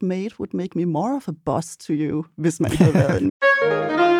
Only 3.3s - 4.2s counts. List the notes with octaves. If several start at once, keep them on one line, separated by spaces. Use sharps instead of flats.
C#5
G#2 D#3 A#3 A#4
G#4
F4
D#4
F4